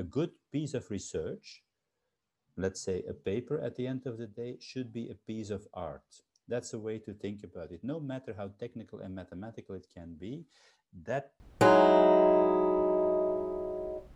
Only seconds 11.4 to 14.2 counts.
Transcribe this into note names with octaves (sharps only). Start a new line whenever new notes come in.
F#3 G#3 D#4 E4